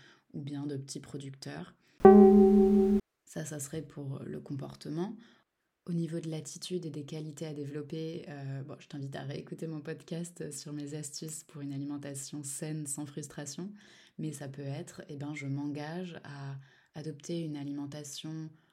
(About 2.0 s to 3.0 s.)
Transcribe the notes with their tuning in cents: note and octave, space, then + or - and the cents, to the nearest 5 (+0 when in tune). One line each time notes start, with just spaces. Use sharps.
G#3 +0 G4 -35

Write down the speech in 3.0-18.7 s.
ça, ça serait pour le comportement. Au niveau de l'attitude et des qualités à développer, euh, je t'invite à réécouter mon podcast sur mes astuces pour une alimentation saine sans frustration. Mais ça peut être, eh ben, je m'engage à adopter une alimentation